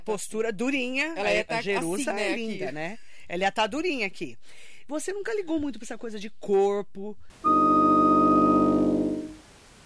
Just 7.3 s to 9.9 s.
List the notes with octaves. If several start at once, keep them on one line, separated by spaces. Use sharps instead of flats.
G1 D#4 D#6